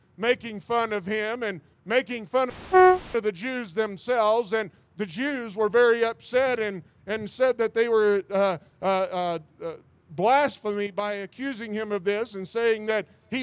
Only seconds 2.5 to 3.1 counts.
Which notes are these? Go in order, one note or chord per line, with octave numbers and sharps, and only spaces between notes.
F#4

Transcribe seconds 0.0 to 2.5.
making fun of him and making fun